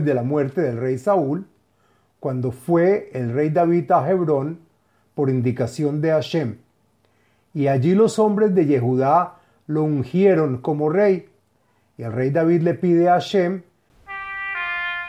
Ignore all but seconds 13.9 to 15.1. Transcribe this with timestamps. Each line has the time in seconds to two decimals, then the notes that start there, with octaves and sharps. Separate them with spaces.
14.08 G4
14.55 F4